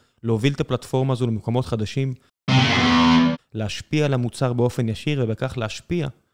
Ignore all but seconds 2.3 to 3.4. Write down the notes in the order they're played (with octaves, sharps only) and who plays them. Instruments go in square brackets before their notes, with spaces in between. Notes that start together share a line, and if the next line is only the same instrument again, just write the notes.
[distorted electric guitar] C3
A#2
F#2
E2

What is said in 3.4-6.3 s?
להשפיע על המוצר באופן ישיר, ובכך להשפיע